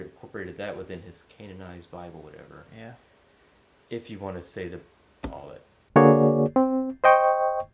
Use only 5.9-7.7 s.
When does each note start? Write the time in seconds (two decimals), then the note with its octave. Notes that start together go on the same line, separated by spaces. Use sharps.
5.96 D3 A#3 F#4 G#4 C#5 D5
6.56 C4
7.04 C5 D#5 G5 C#6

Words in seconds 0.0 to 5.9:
incorporated that within his canonized Bible, whatever. Yeah. If you want to say the all it,